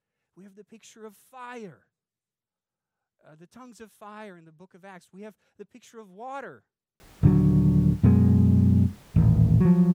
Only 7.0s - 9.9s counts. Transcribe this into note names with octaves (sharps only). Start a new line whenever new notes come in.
D#1 D3 F#3
F#2 B2 G#3
D#1 A1
F3 F#3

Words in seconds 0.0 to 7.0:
We have the picture of fire, uh, the tongues of fire in the book of Acts. We have the picture of water.